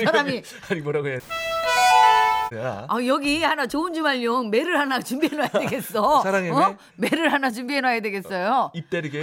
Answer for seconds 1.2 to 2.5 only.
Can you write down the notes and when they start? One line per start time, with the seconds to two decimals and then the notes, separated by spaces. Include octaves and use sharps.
1.31 E5
1.63 B4 E5
1.77 F#5
1.90 A5
2.03 A4 B5